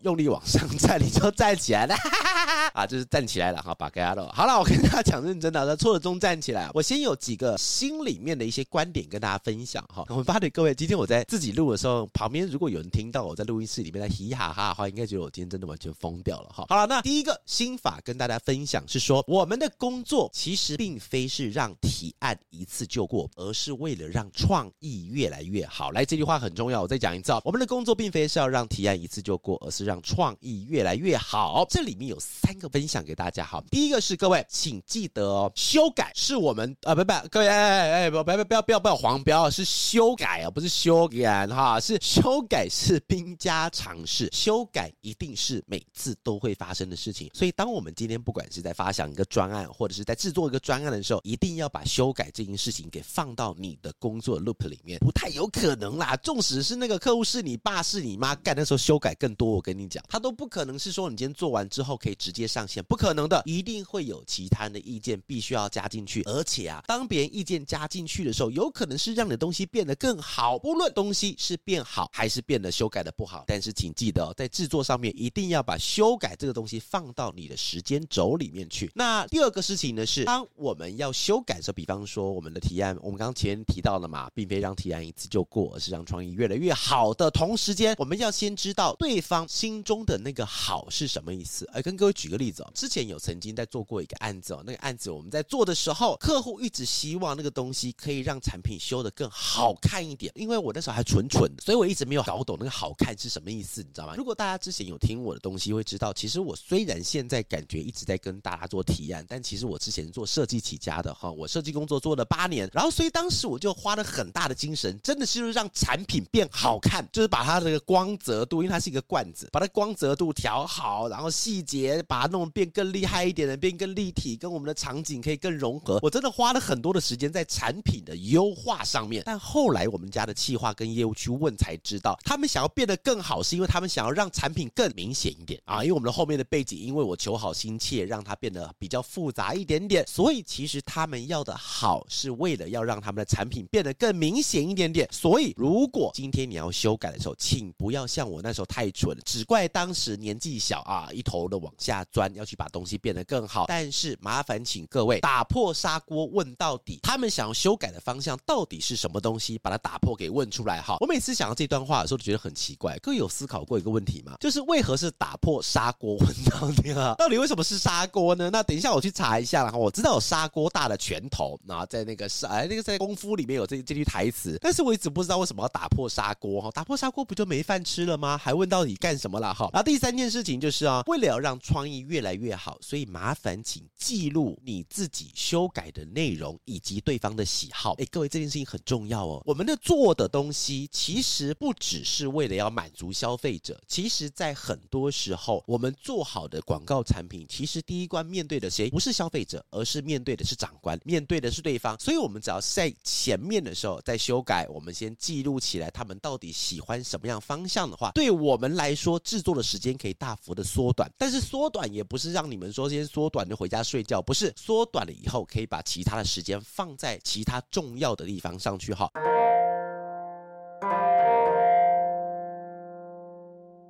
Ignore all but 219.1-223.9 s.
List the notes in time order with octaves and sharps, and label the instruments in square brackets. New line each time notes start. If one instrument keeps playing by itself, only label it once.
[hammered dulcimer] D#3
F3
G3
F3
D#3
F3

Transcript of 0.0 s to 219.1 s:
用力往上站，你就站起来了，哈哈哈哈啊，就是站起来了哈，把给他了。好了，我跟大家讲认真的，在挫折中站起来。我先有几个心里面的一些观点跟大家分享哈。我发给各位，今天我在自己录的时候，旁边如果有人听到我在录音室里面在嘻嘻哈哈的话，应该觉得我今天真的完全疯掉了哈。好了，那第一个心法跟大家分享是说，我们的工作其实并非是让提案一次就过，而是为了让创意越来越好。来，这句话很重要，我再讲一次啊，我们的工作并非是要让提案一次就过，而是让创意越来越好，这里面有三个分享给大家。哈，第一个是各位，请记得哦，修改是我们啊，不不，各位哎哎哎，不不不不要不要不要黄标，是修改啊，不是修改哈，是修改是兵家常事，修改一定是每次都会发生的事情。所以，当我们今天不管是在发想一个专案，或者是在制作一个专案的时候，一定要把修改这件事情给放到你的工作 loop 里面，不太有可能啦。纵使是那个客户是你爸是你妈干的时候，修改更多，我跟你讲。他都不可能是说你今天做完之后可以直接上线，不可能的，一定会有其他人的意见必须要加进去。而且啊，当别人意见加进去的时候，有可能是让你的东西变得更好。不论东西是变好还是变得修改的不好，但是请记得哦，在制作上面一定要把修改这个东西放到你的时间轴里面去。那第二个事情呢是，当我们要修改的时候，比方说我们的提案，我们刚前提到了嘛，并非让提案一次就过，而是让创意越来越好的同时间，我们要先知道对方心中的那个好是什么意思？哎，跟各位举个例子哦，之前有曾经在做过一个案子哦，那个案子我们在做的时候，客户一直希望那个东西可以让产品修得更好看一点，因为我那时候还蠢蠢的，所以我一直没有搞懂那个好看是什么意思，你知道吗？如果大家之前有听我的东西，会知道，其实我虽然现在感觉一直在跟大家做提案，但其实我之前做设计起家的哈，我设计工作做了八年，然后所以当时我就花了很大的精神，真的是让产品变好看，就是把它这个光泽度，因为它是一个罐子，把它光泽度调好，然后细节把它弄得变更厉害一点的，变更立体，跟我们的场景可以更融合。我真的花了很多的时间在产品的优化上面。但后来我们家的企划跟业务去问才知道，他们想要变得更好，是因为他们想要让产品更明显一点啊。因为我们的后面的背景，因为我求好心切，让它变得比较复杂一点点，所以其实他们要的好是为了要让他们的产品变得更明显一点点。所以如果今天你要修改的时候，请不要像我那时候太蠢，只怪当时年纪小啊，一头的往下钻，要去把东西变得更好。但是麻烦请各位打破砂锅问到底，他们想要修改的方向到底是什么东西？把它打破给问出来哈。我每次想到这段话的时候，都觉得很奇怪。各位有思考过一个问题吗？就是为何是打破砂锅问到底啊？到底为什么是砂锅呢？那等一下我去查一下，然后我知道有砂锅大的拳头，然后在那个是哎那个在功夫里面有这这句台词，但是我一直不知道为什么要打破砂锅哈？打破砂锅不就没饭吃了吗？还问到底干什么了哈？然后第三件事情就是啊，为了要让创意越来越好，所以麻烦请记录你自己修改的内容以及对方的喜好。哎，各位这件事情很重要哦。我们的做的东西其实不只是为了要满足消费者，其实在很多时候，我们做好的广告产品，其实第一关面对的谁？不是消费者，而是面对的是长官，面对对的是对方。所以，我们只要在前面的时候在修改，我们先记录起来他们到底喜欢什么样方向的话，对我们来。说，制作的时间可以大幅的缩短，但是缩短也不是让你们说先缩短就回家睡觉，不是缩短了以后可以把其他的时间放在其他重要的地方上去哈。